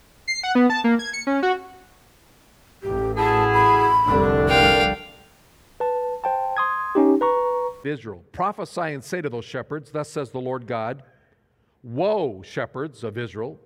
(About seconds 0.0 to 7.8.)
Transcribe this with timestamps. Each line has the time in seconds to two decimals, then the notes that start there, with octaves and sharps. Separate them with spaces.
0.28 C7
0.43 F#5
0.55 B3
0.70 A5
0.84 A#3
0.99 G#6
1.13 C#7
1.27 C#4
1.43 F#4
2.83 A1 G4
3.17 E4 F#4 G#4 A5
3.54 B5
4.07 F1 C2 D3 D4
4.48 A#4 F5 G5
5.80 B4 A5
6.24 C5 G5 A5
6.57 C6 D#6 G#6
6.95 C#4 D#4 G4
7.21 B4 A#5 C#6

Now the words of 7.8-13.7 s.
Israel. Prophesy and say to those shepherds, Thus says the Lord God, Woe, shepherds of Israel,